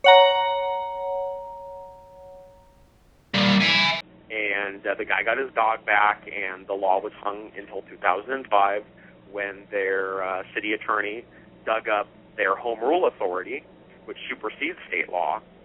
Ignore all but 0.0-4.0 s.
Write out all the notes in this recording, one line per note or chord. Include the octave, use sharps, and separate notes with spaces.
C#5 F#5 A#5
G3 A#3
E5 G#5